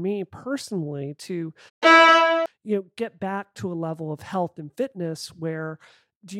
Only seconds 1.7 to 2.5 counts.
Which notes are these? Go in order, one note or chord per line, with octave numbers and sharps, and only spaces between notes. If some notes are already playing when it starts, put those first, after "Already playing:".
E4